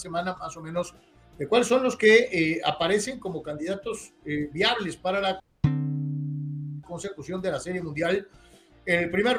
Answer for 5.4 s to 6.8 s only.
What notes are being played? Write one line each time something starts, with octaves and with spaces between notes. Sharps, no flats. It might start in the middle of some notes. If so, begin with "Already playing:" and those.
D3 C4